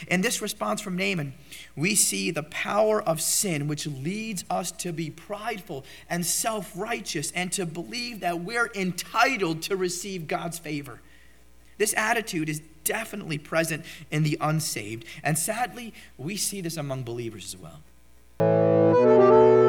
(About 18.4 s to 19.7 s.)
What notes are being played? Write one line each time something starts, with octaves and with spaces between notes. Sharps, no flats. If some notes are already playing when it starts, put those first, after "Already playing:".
Already playing: A2 E3
B2 B4
A4
G4
A4